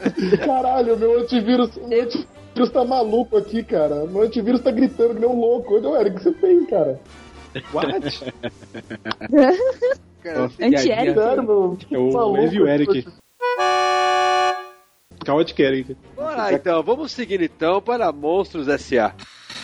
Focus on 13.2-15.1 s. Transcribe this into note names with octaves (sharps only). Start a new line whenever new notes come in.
B4
F#4 D5 G#5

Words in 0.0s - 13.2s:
Caralho, meu antivírus, meu antivírus tá maluco aqui, cara. Meu antivírus tá gritando que nem um louco. Olha, Eric, o que você fez, cara? Anti-Eric. Sério, meu. É o. Wave o Eric.